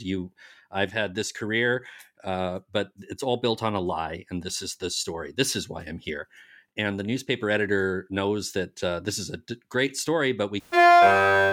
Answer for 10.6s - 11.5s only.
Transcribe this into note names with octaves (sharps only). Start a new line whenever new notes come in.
F4
G2